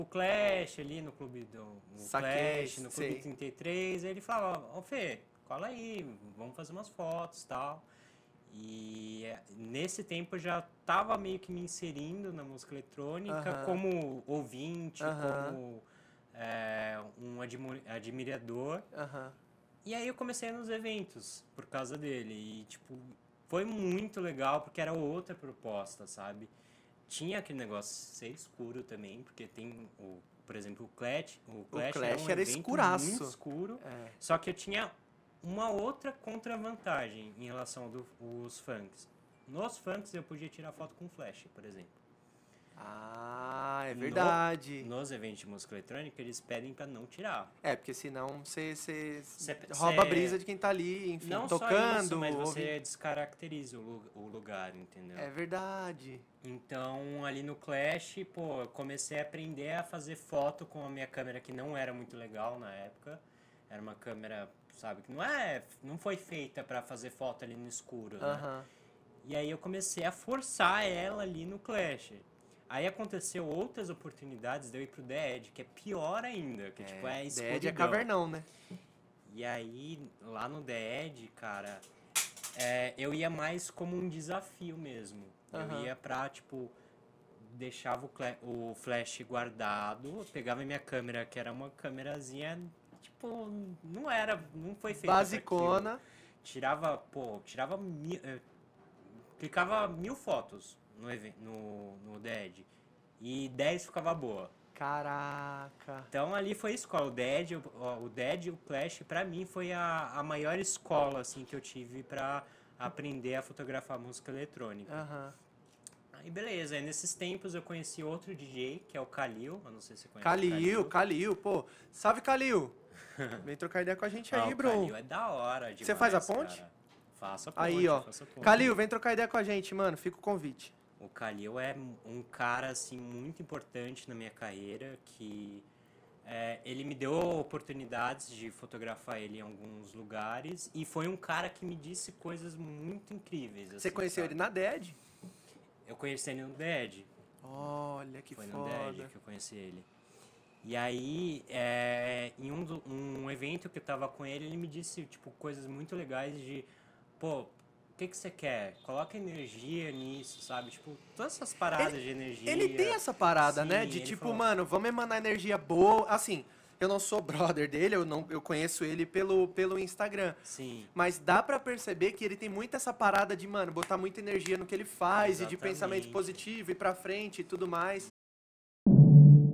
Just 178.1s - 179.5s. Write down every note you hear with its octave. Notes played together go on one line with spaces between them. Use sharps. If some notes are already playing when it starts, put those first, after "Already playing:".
F#3
C#3
D3